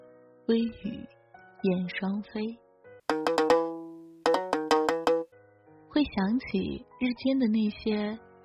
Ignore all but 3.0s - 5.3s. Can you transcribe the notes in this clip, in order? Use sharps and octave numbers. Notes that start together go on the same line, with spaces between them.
D#3
E3
D#3
E3
E3
F#3
D#3
D#3
E3
E3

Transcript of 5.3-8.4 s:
会想起日间的那些